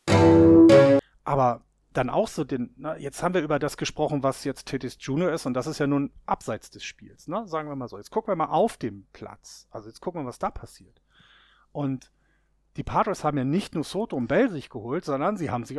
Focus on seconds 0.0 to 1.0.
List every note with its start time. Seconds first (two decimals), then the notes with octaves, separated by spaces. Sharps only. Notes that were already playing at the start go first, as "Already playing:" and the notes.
0.08 E2 G2 E4
0.69 C#3 C#4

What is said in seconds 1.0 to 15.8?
Aber dann auch so den, na, jetzt haben wir über das gesprochen, was jetzt Titis Junior ist, und das ist ja nun abseits des Spiels, ne? Sagen wir mal so. Jetzt gucken wir mal auf dem Platz. Also jetzt gucken wir, was da passiert. Und die Padres haben ja nicht nur Soto und Bell sich geholt, sondern sie haben sich